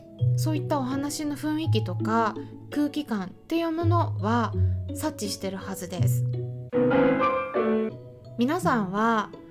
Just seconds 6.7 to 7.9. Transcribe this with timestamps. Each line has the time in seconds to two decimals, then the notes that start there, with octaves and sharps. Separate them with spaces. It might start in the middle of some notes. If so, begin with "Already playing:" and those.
6.73 C3 D#3 B3
6.90 G#1 E3 C4 C#4 B4 F6
7.19 C5 D6 D7
7.54 A3 F#4 D5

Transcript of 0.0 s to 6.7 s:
そういったお話の雰囲気とか空気感っていうものは察知してるはずです。